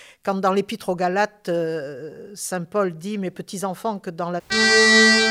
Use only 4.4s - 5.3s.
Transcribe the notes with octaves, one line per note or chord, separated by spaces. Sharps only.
A3 G4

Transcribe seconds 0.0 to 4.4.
Quand dans l'Épître aux Galates, euh, Saint Paul dit Mes petits enfants, que dans la